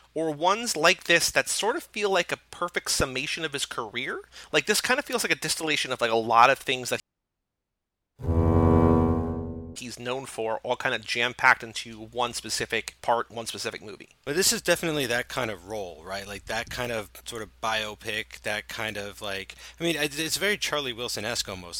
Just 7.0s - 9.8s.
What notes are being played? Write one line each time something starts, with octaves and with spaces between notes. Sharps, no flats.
F#1 E2